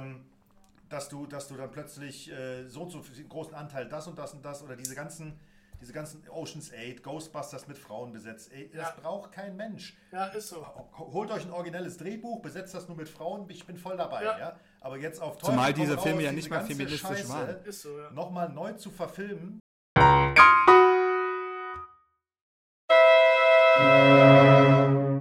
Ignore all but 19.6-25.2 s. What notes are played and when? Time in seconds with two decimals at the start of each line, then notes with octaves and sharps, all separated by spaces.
19.96 C#2 A#5
20.36 C6 D#6 F6 G#6 C#7 D7
20.68 F#4 B5 D#6
22.90 B4 C5 E5
23.78 C#3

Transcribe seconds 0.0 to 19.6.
Ähm, dass du, dass du dann plötzlich äh, so und so großen Anteil das und das und das oder diese ganzen, diese ganzen Oceans 8, Ghostbusters mit Frauen besetzt. Ey, das Ja. braucht kein Mensch. Ja, ist so. Holt euch ein originelles Drehbuch, besetzt das nur mit Frauen, ich bin voll dabei. Ja. Ja. Aber jetzt auf Zumal Teufel komm diese Filme ja nicht mal feministisch waren. Ist so, ja. Nochmal neu zu verfilmen.